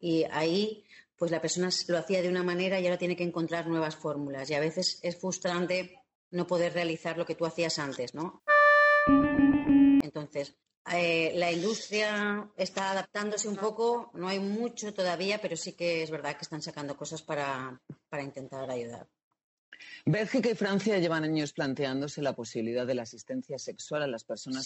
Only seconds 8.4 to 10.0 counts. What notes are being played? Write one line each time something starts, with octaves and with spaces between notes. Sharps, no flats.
D5
C#4
D4
C#4
D4
C#4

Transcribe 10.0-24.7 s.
Entonces, eh, la industria está adaptándose un poco, no hay mucho todavía, pero sí que es verdad que están sacando cosas para, para intentar ayudar. Bélgica y Francia llevan años planteándose la posibilidad de la asistencia sexual a las personas